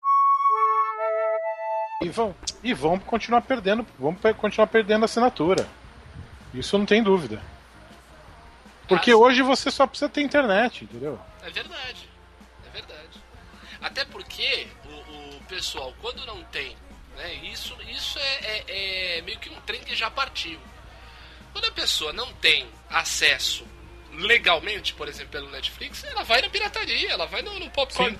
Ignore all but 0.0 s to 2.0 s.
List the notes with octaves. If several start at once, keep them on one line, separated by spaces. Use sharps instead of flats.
C#6
A4
E5
A5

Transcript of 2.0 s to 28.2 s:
e vão, e vão continuar perdendo, vão continuar perdendo assinatura. Isso não tem dúvida. Porque Ah, sim. hoje você só precisa ter internet, entendeu? É verdade. É verdade. Até porque o, o pessoal, quando não tem, né? Isso, isso é, é- é meio que um trem que já partiu. Quando a pessoa não tem acesso legalmente, por exemplo, pelo Netflix, ela vai na pirataria, ela vai no, no Popcorn Sim.